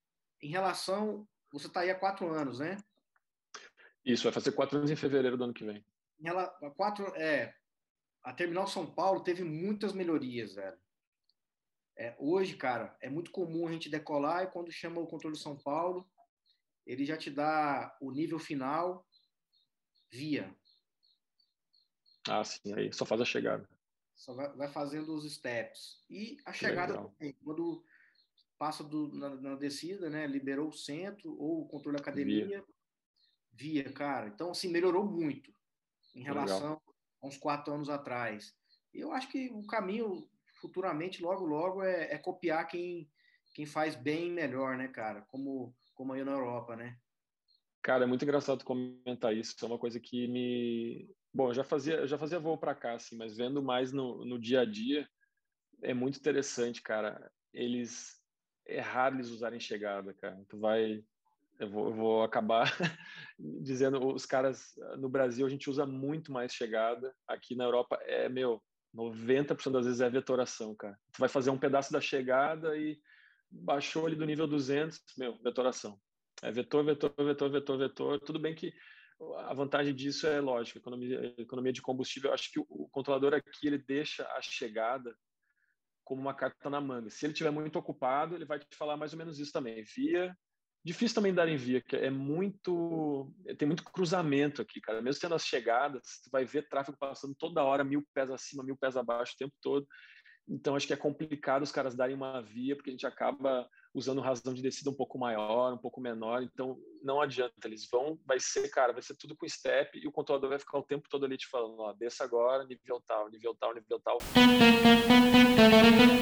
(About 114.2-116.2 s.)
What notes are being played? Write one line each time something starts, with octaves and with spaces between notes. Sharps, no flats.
B3
A#3
A#3
B3
B3
A3
A3
A#3
B3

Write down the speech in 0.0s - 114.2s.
em relação. Você está aí há quatro anos, né? Isso, vai fazer quatro anos em fevereiro do ano que vem. Ela, quatro, é, a Terminal São Paulo teve muitas melhorias, velho. É, hoje, cara, é muito comum a gente decolar e quando chama o controle de São Paulo, ele já te dá o nível final via. Ah, sim, aí só faz a chegada. Só vai, vai fazendo os steps. E a chegada também, quando passa do, na, na, descida, né? Liberou o centro ou o controle da academia, via. via, cara. Então, assim, melhorou muito em relação Legal. a uns quatro anos atrás. E eu acho que o caminho futuramente, logo, logo, é, é copiar quem, quem faz bem melhor, né, cara? Como, como aí na Europa, né? Cara, é muito engraçado comentar isso. É uma coisa que me. Bom, eu já fazia, eu já fazia voo para cá, assim, mas vendo mais no, no dia a dia, é muito interessante, cara. Eles. É raro eles usarem chegada, cara. Tu vai. Eu vou, eu vou acabar dizendo, os caras no Brasil a gente usa muito mais chegada. Aqui na Europa é, meu, 90% das vezes é vetoração, cara. Tu vai fazer um pedaço da chegada e baixou ali do nível 200, meu, vetoração É vetor, vetor, vetor, vetor, vetor. Tudo bem que a vantagem disso é lógico, economia, economia de combustível. Eu acho que o controlador aqui ele deixa a chegada como uma carta na manga. Se ele estiver muito ocupado, ele vai te falar mais ou menos isso também. Via, difícil também dar em via, que é muito, tem muito cruzamento aqui, cara. Mesmo tendo as chegadas, tu vai ver tráfego passando toda hora, mil pés acima, mil pés abaixo o tempo todo. Então, acho que é complicado os caras darem uma via, porque a gente acaba usando razão de descida um pouco maior, um pouco menor. Então, não adianta. Eles vão, vai ser, cara, vai ser tudo com step e o controlador vai ficar o tempo todo ali te falando: ó, desça agora, nível tal, nível tal, nível tal,